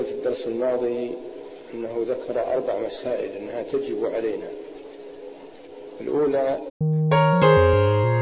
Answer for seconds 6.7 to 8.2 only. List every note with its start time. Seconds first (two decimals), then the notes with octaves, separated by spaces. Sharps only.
6.81 D#3
7.11 A#4 C#5
7.33 F3
7.42 D#3 G#4 C5
7.57 F2
7.73 G2
7.88 G#2
8.04 A#2